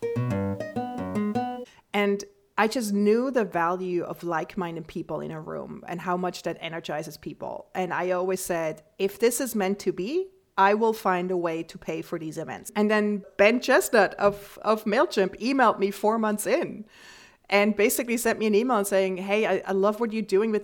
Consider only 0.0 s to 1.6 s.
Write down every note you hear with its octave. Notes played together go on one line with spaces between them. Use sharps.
A#4
B2
G2
D#5
B3
F#2
G#3
B3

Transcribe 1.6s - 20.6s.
And I just knew the value of like minded people in a room and how much that energizes people. And I always said, if this is meant to be, I will find a way to pay for these events. And then Ben Chestnut of, of MailChimp emailed me four months in and basically sent me an email saying, Hey, I, I, love what you're doing with